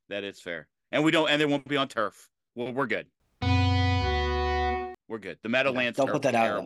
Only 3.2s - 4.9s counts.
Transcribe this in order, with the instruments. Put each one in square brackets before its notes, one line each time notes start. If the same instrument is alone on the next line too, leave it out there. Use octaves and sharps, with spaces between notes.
[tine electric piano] F#2 A#2 C4 [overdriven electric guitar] B3
[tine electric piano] D2 [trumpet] F#4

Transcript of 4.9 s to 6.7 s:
We're good. The Yeah, Meadowlands don't turf put that out.